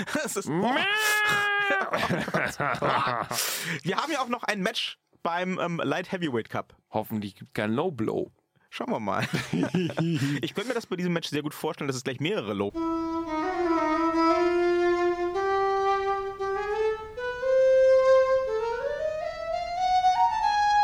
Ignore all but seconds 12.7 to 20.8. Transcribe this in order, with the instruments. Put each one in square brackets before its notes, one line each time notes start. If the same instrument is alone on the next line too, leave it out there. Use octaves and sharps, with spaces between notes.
[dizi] E4
D#4
F#4
F4
E4
D#4
E4
E4
F4
G4
G4
G#4
G#4
A4
B4
C5
A4
A#4
B4
C#5
D5
D#5
F5
E5
F5
F#5
F#5
A#5
A5
G#5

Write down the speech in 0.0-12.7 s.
Das ist, oh. Wir haben ja auch noch ein Match beim ähm, Light Heavyweight Cup. Hoffentlich gibt kein Low Blow. Schauen wir mal. ich könnte mir das bei diesem Match sehr gut vorstellen, dass es gleich mehrere Low